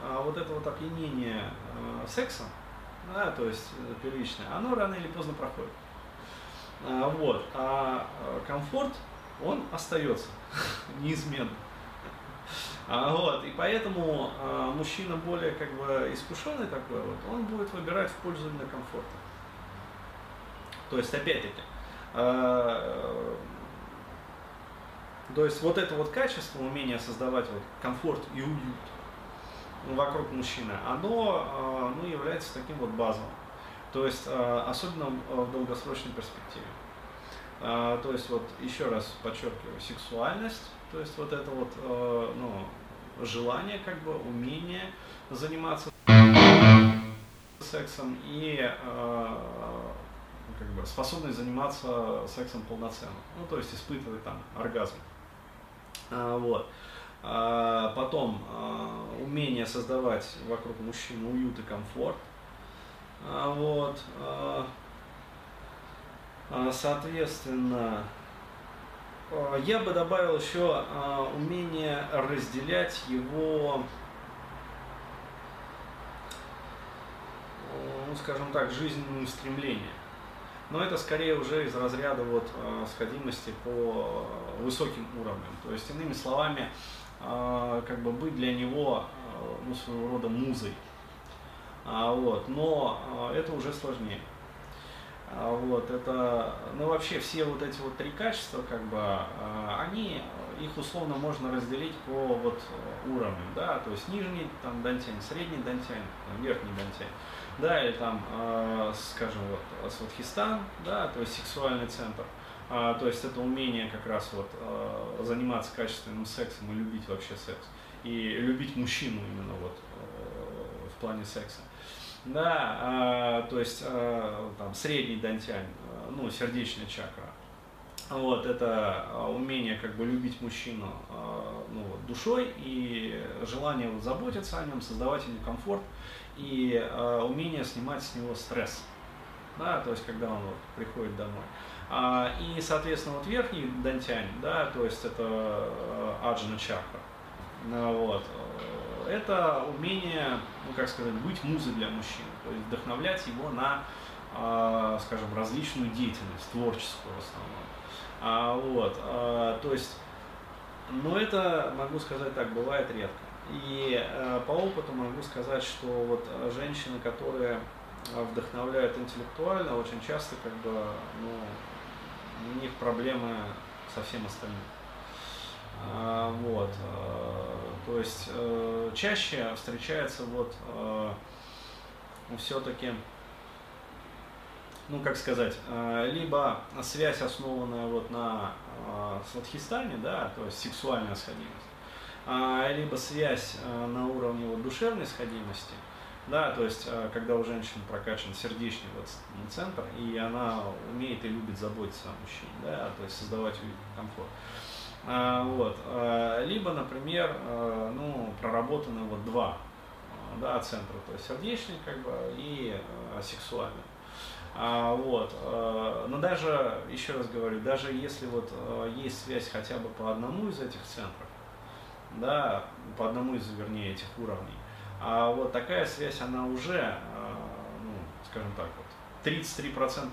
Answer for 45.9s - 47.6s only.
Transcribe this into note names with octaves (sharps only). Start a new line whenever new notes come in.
A2
E3 G3 A#3 D#4
A2